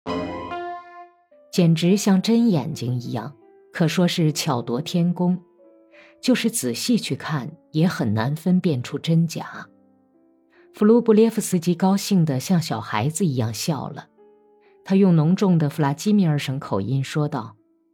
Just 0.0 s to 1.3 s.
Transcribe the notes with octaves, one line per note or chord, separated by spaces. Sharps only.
A1 F2 G#2 B5 C6 D#7
F4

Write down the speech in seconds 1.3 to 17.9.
简直像真眼睛一样，可说是巧夺天工。就是仔细去看，也很难分辨出真假。弗鲁布列夫斯基高兴得像小孩子一样笑了，他用浓重的弗拉基米尔省口音说道。